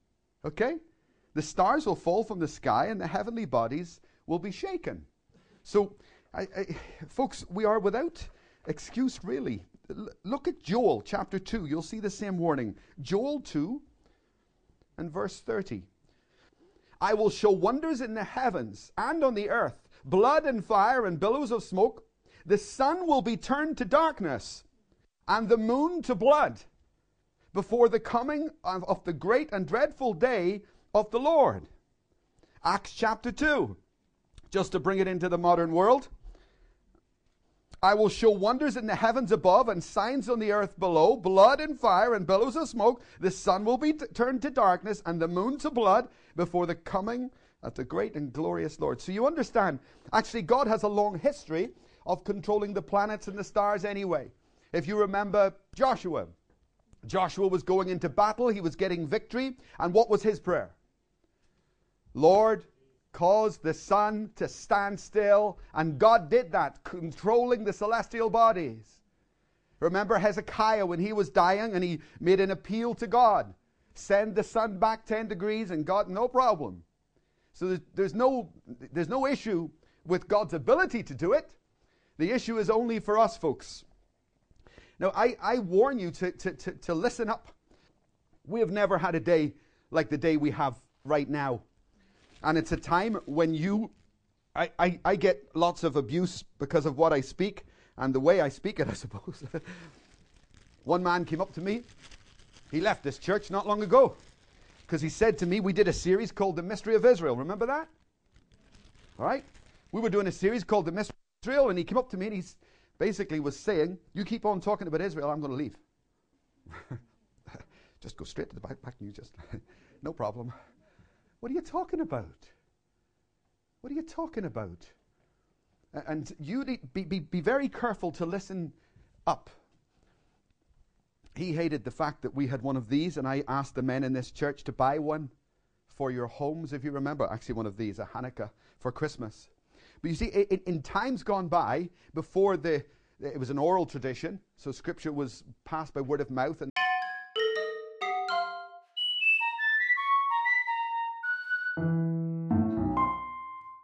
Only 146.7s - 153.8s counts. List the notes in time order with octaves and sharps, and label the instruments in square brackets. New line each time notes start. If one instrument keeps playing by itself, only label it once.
[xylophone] F#5 C6 A6 D7 D#7 F#7
G#6
A4 A#4 A#6
D#5 D#6 A#6
G4 F#5 D#6 B6 C7
F5 C6 F6
[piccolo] F#7
E7
A#5
A6
B6
C#6
A#5
B6
A#5
F#6
[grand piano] E3
A2
B1
C6